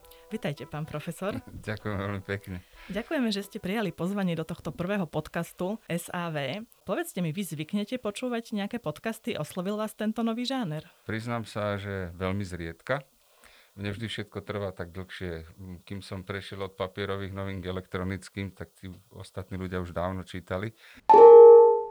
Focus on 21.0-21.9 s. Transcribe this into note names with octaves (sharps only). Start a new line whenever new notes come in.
G#4 A#4 A5